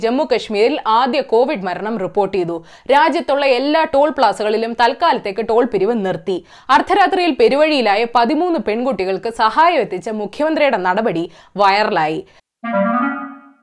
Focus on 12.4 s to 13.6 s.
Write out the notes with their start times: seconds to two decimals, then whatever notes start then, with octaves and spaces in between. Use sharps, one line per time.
12.65 A#3
12.74 G3
12.83 A#3
12.92 B3
13.02 C#4